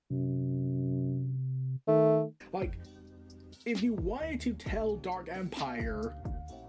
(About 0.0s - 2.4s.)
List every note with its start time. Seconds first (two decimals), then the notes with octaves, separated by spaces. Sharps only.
0.11 F#2 C3
1.88 D#3 A3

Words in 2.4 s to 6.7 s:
Like if you wanted to tell Dark Empire,